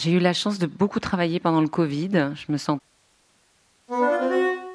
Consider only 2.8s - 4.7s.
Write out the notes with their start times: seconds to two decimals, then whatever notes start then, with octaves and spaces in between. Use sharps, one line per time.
3.91 B3
4.00 D4
4.10 F4
4.20 C4
4.30 F#4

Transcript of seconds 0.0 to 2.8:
j'ai eu la chance de beaucoup travailler pendant le Covid. Je me sens